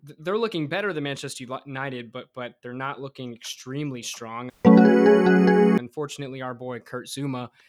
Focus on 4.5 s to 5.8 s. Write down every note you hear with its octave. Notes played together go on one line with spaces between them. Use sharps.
F#3 A3 C#4 B4
F#4
G#4
G#4
F#4
G#4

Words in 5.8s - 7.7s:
Unfortunately, our boy Kurt Zouma